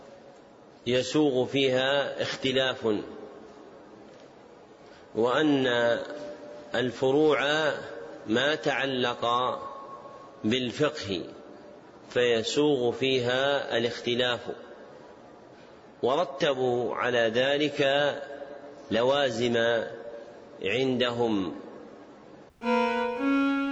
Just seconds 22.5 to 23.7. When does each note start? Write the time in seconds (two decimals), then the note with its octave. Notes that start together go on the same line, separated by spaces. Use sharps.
22.63 A#3 B4
23.18 C#4